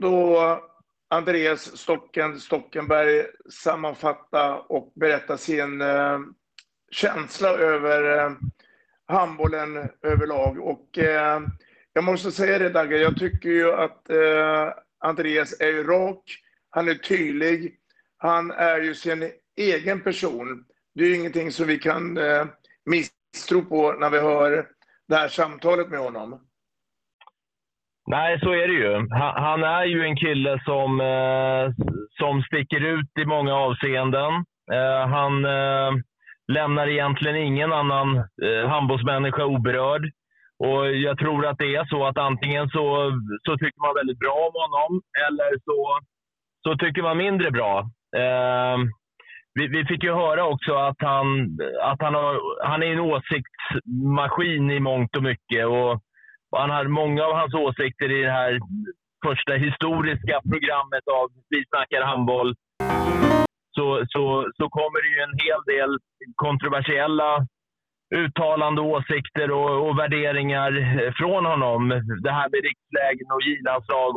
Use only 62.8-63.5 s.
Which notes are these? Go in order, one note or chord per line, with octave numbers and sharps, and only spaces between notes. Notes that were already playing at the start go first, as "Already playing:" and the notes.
Already playing: C2
E2
F3
A#2 D4
D#4